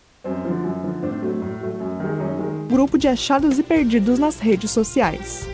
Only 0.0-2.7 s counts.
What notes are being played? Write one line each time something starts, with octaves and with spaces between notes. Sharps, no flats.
F#2 C4
D3 F3
F#2
D3 F3
A2 C4 D4
F#3 A3
A2
F#3 A3
F#2
D#3 G#3
F#2 C#4 D#4
D#3 G#3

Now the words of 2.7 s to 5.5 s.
grupo de achados e perdidos nas redes sociais.